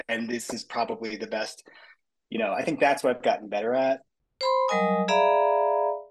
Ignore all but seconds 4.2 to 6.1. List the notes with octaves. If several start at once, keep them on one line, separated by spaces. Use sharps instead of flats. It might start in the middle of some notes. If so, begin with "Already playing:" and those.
C5 B5 C6
F#3 G3 A#4 D#5 G#5 D#6
G#4 D5 E5 F5 A#5 B5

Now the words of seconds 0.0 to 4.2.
And this is probably the best. You know, I think that's what I've gotten better at.